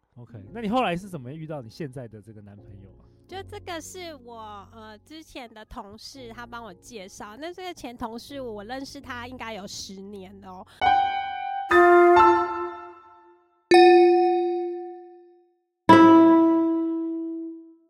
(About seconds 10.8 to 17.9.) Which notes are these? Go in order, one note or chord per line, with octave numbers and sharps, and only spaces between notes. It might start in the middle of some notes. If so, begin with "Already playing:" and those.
F#5 G5
F4 D#6 A6
A5 E6
F4 F#5
E4 E5